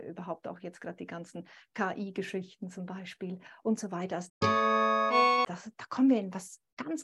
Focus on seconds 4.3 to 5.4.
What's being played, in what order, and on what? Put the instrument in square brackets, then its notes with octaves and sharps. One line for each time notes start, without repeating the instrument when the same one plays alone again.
[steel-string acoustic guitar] A3 A4 [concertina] C#5 D#6
[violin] B3 C#6